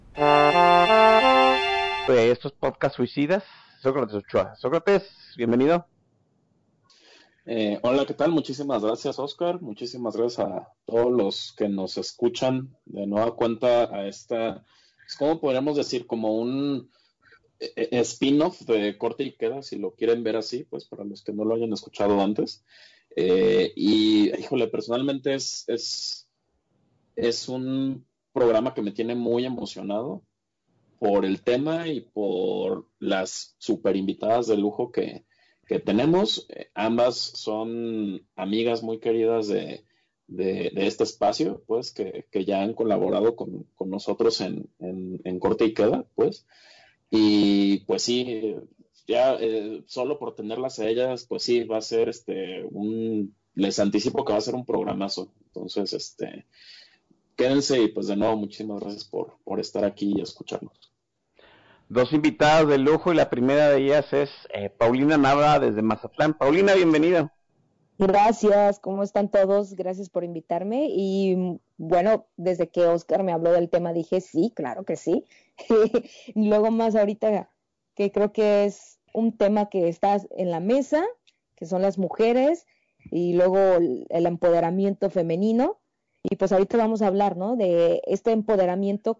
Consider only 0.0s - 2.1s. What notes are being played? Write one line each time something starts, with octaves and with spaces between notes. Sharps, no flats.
D3 G4 F5 A5
F3
A3
C4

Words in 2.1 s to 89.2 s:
de estos podcasts suicidas, Sócrates Ochoa. Sócrates, bienvenido. Eh, hola, ¿qué tal? Muchísimas gracias, Oscar. Muchísimas gracias a todos los que nos escuchan de nueva cuenta a esta ¿cómo podríamos decir? Como un eh, eh, spin-off de corte y queda, si lo quieren ver así, pues para los que no lo hayan escuchado antes. Eh, y, híjole, personalmente es, es, es un programa que me tiene muy emocionado por el tema y por las super invitadas de lujo que, que tenemos. ambas son amigas muy queridas de, de, este espacio, pues, que, ya han colaborado con, nosotros en, en, Corte y Queda, pues. Y pues sí, ya eh, solo por tenerlas a ellas, pues sí, va a ser este un, les anticipo que va a ser un programazo. Entonces, este, quédense y pues de nuevo muchísimas gracias por, por estar aquí y escucharnos. Dos invitadas de lujo y la primera de ellas es eh, Paulina Nava desde Mazatlán. Paulina, bienvenida. Gracias, ¿cómo están todos? Gracias por invitarme. Y bueno, desde que Oscar me habló del tema dije, sí, claro que sí. Luego más ahorita que creo que es un tema que está en la mesa, que son las mujeres, y luego el, empoderamiento femenino. Y pues ahorita vamos a hablar, ¿no? De este empoderamiento